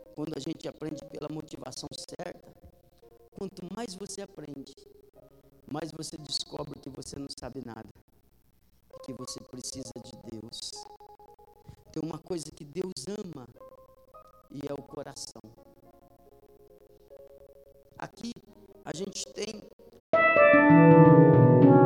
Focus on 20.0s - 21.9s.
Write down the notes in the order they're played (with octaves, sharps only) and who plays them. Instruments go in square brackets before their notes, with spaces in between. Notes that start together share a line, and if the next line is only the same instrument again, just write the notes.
[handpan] E5
D5
D4
E3
D#3
C#3
B2
C#4